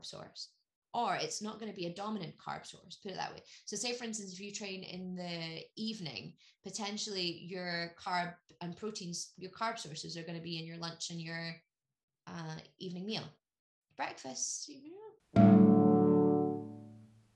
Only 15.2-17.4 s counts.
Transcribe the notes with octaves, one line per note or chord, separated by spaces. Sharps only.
A2 D3 F#3 G3